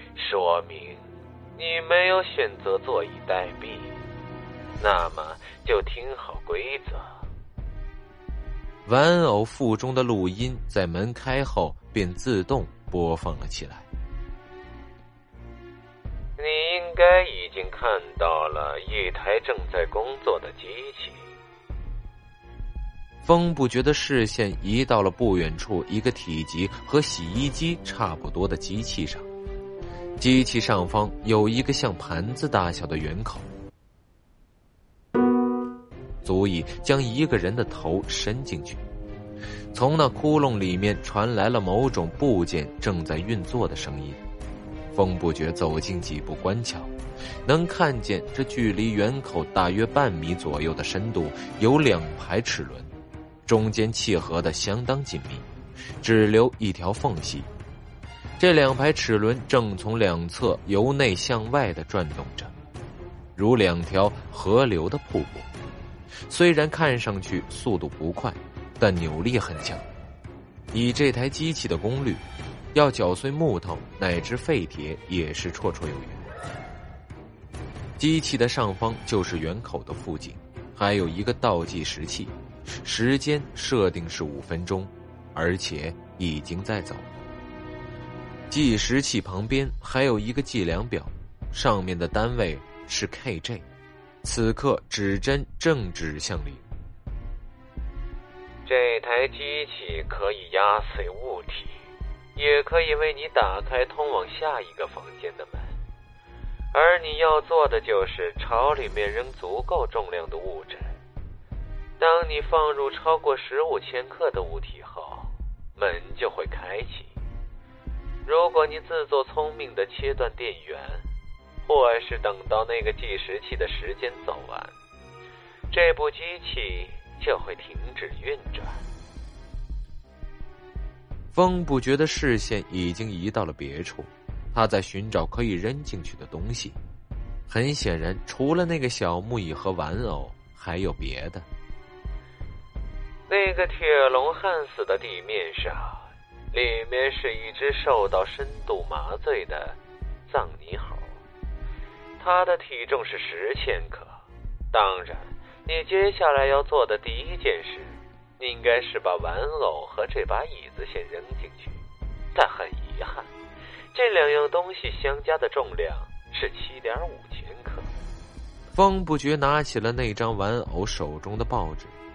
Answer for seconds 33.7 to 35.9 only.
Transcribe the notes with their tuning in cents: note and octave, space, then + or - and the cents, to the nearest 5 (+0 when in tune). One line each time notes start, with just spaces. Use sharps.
B3 -5 F#4 +10 A#4 +0